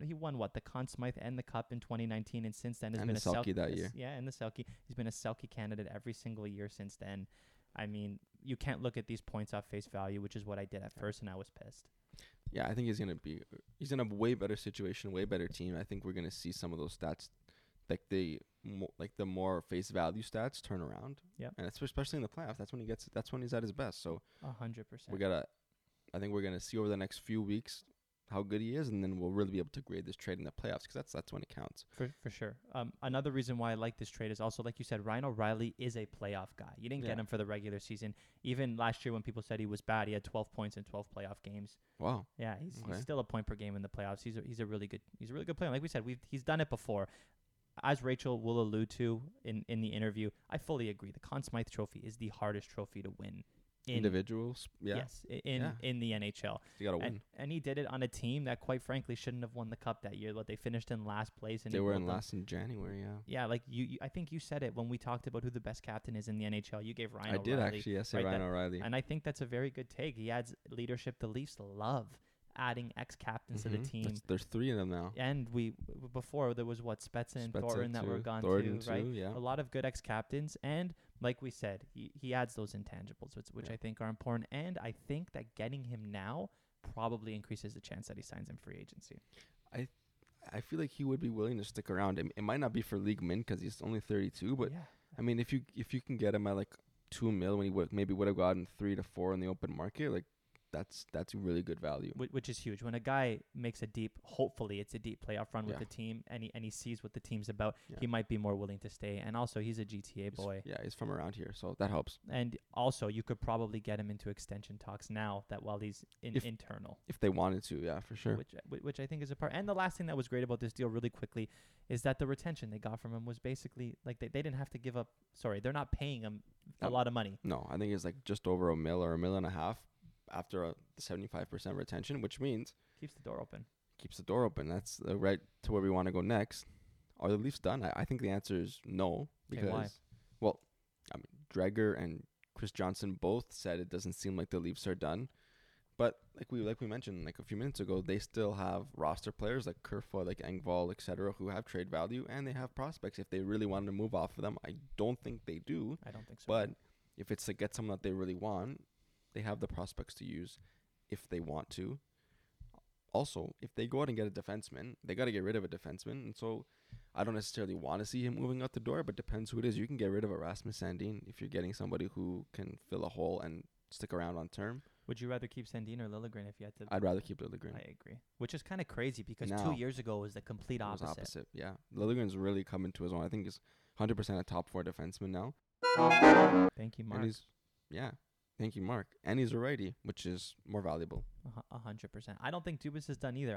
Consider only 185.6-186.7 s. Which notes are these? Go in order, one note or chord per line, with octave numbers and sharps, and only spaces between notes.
B4 F6
B2 E3
F5 G#5
D#3 G#3 C4 D4 D#4 G4
B2 D#3 F#3
F#2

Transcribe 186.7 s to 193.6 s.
Thank you, And he's, yeah. Thank you, Mark. And he's a righty, which is more valuable. A hundred percent. I don't think Dubas is done either.